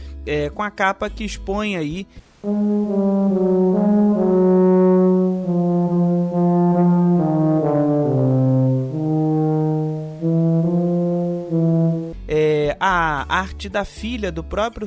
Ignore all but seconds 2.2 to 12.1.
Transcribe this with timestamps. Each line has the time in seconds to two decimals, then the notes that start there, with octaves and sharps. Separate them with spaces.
2.44 G#3
2.87 G3
3.30 F#3
3.73 G#3
4.16 F#3
5.45 F3
5.88 F3
6.32 F3
6.75 F3
7.18 D#3
7.62 D3
8.04 C3
8.91 D#3
10.21 E3
10.63 F3
11.49 E3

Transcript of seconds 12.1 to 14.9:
é, a arte da filha do próprio